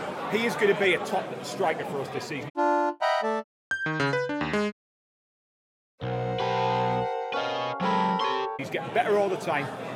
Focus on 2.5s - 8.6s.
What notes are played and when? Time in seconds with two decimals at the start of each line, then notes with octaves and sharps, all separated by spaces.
2.57 D4 F4
3.01 D#5 E5 F#5 G5 A#5 B5
3.23 A3 A4 D5 E5
3.71 G6
3.86 D#3
4.00 C#3
4.13 B4
4.29 D4
4.41 D#2
4.53 G#3
6.03 B1 A#4 C5 F#5
6.39 B1 G4 B4 A5
7.33 C#4 B4 D#5 F5
7.81 F#3 G#3 C4 A4 A#4 G5 B5
8.20 G4 C#5 G5 A5 C6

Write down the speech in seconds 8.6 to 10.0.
He's getting better all the time.